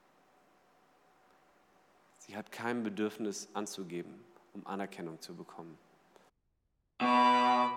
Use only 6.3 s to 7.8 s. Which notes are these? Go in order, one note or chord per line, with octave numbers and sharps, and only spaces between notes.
B2 B5 D6